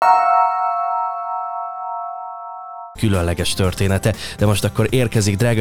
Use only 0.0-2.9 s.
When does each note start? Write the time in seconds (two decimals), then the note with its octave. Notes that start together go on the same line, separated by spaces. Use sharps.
0.02 F5 F#5 A#5 C#6 E6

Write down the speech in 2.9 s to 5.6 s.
különleges története. De most akkor érkezik, drága